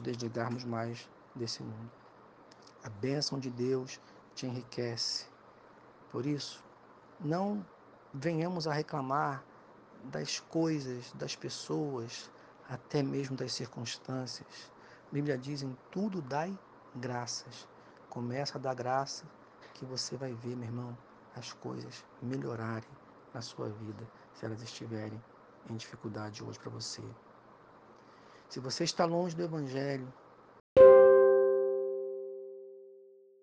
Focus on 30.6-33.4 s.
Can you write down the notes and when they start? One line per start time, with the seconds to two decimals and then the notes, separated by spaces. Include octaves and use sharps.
30.77 G4 C5